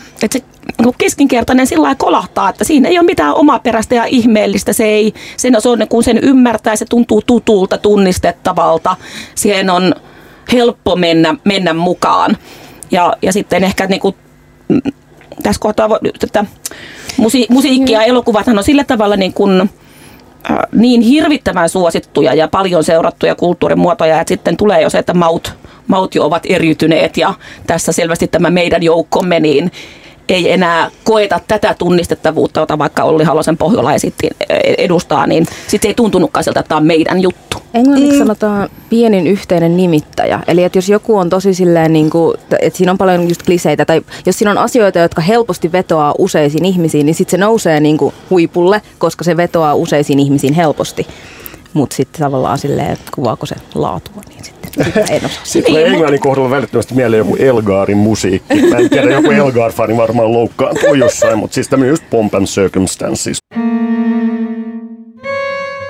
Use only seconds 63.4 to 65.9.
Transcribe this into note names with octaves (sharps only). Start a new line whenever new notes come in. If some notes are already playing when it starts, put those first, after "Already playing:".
A3 A#3
C5 C#5